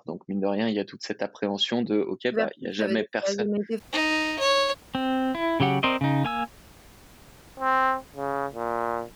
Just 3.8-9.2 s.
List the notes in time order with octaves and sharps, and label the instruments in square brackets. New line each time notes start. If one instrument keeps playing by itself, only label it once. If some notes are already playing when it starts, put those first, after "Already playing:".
[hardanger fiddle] D#4
C#5
[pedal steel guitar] C4
E4
C#3 F#3 G4 F#5
C4 A#4 C5 D5 D#5
C#3 D#4
A#3 G#5 E6
[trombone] C4
C#3
A#2